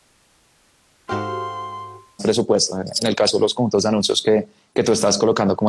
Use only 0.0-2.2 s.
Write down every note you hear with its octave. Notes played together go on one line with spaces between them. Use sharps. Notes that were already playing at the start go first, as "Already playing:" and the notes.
G#2 F#4 G4 A4 C5 F5 C6